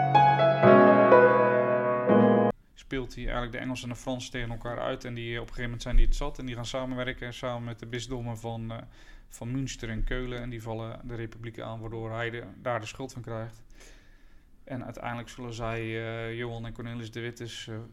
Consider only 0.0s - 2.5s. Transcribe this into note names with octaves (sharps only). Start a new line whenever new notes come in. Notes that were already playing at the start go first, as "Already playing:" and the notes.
Already playing: C#3 F#5
G#5
E5
B2 G#3 C#4 E5
D#5
B4
A#2 G#3 B3